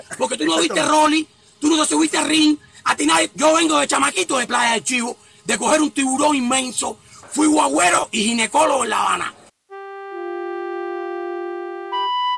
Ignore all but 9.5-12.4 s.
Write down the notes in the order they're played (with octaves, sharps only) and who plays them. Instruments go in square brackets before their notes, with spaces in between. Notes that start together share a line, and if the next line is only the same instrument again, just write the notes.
[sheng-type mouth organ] G4
[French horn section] F4
[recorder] B5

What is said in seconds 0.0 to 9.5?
Porque tú no viste. Rolly, tú no te subiste ring. A ti nadie. Yo vengo de chamaquito de Playa del Chivo, de coger un tiburón inmenso. Fui guagüero y ginecólogo en La Habana.